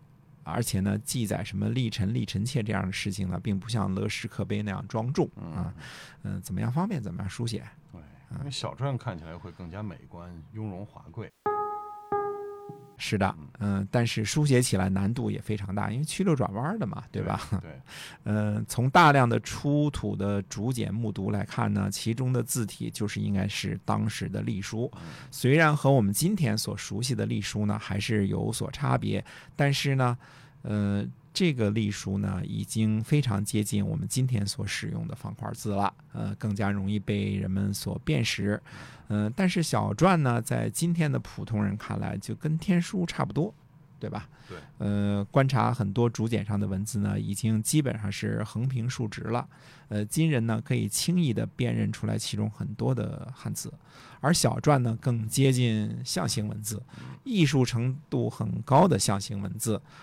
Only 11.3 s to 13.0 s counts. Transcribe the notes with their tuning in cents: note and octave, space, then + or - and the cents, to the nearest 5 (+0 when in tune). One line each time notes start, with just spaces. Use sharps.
G#4 +5
G#4 -35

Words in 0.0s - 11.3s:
而且呢，记载什么立臣、立臣妾这样的事情呢，并不像乐石刻碑那样庄重啊，嗯，怎么样方便怎么样书写。对。因为小篆看起来会更加美观、雍容华贵。